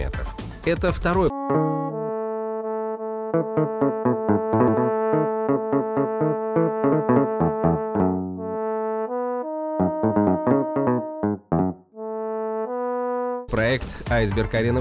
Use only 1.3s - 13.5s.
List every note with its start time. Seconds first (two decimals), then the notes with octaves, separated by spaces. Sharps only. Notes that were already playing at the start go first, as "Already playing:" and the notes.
Already playing: C#4
1.50 C#3
1.54 D#3
1.90 A3
2.62 A3
2.98 A3
3.33 E3 A3
3.57 D#3
3.81 C#3
4.05 B2 A3
4.29 G#2
4.53 A2
4.60 B2
4.68 A2
4.77 B2
5.13 D#3
5.49 C#3 A3
5.73 C#3
5.97 C#3
6.21 D#3
6.56 E3
6.84 C#3
6.92 D#3
7.09 B2
7.16 C#3
7.40 E2
7.64 E2
7.95 G#2
8.00 F#2
8.36 A3
9.08 B3
9.43 D#4
9.80 F#2
10.03 A2
10.16 G#2
10.27 F#2
10.47 B2
10.51 C#3
10.76 C#3
10.87 B2
11.23 G#2
11.52 E2
11.59 F#2
11.95 A3
12.66 B3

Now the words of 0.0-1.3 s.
метров. Это второй